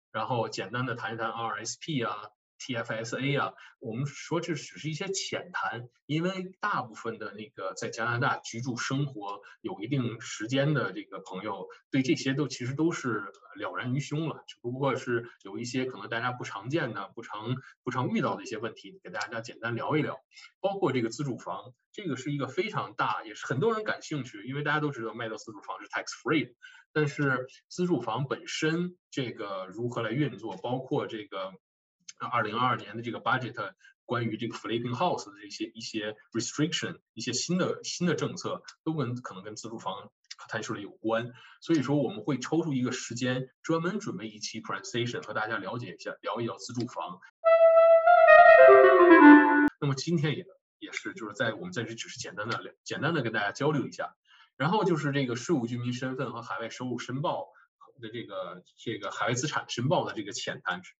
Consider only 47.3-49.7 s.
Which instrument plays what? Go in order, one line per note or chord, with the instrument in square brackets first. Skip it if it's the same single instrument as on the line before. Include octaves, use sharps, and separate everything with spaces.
[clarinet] E5
E5
F5
E5
D#5
F5
E5
C5
G4
F#4
F4
E4
D4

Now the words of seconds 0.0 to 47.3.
然后简单的谈一谈 RSP 啊。TFSA 啊，我们说这只是一些浅谈，因为大部分的那个在加拿大居住生活有一定时间的这个朋友，对这些都其实都是了然于胸了，只不过是有一些可能大家不常见的、不常不常遇到的一些问题，给大家简单聊一聊。包括这个自住房，这个是一个非常大，也是很多人感兴趣，因为大家都知道卖到自住房是 tax free，但是自住房本身这个如何来运作，包括这个。二零二二年的这个 budget 关于这个 flipping house 的这些一些 restriction，一些新的新的政策，都跟可能跟自住房可谈税有关。所以说我们会抽出一个时间，专门准备一期 presentation 和大家了解一下，聊一聊自住房。